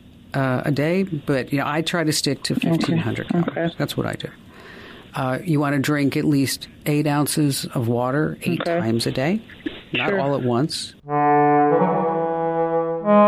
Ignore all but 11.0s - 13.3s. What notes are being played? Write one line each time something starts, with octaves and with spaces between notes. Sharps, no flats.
D3
E3
F#3
E3
G#3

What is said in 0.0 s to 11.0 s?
uh, a day, but you know I try to stick to fifteen hundred calories. Okay. That's what I do. Uh, you want to drink at least eight ounces of water eight Okay. times a day, not Sure. all at once.